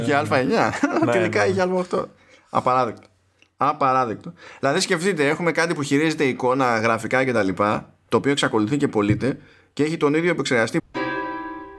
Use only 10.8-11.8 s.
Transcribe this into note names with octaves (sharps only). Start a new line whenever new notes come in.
D#4 E4 G4 C5 C#5